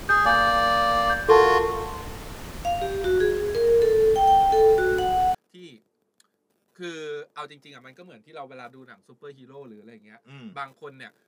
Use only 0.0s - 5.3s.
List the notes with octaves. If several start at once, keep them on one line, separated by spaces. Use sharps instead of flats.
G#4 G6
A#3 D5 G#5 G6
G6
F4 F#4 A4 A#4 A5
F5
G4
F#4
G#4
A#4
A4
G5
G5
A4
F#4
F#5